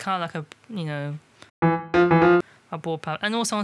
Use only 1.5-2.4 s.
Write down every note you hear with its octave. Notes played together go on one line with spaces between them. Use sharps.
E3
F3
E3
F3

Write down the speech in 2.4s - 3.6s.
a broad platform, and also on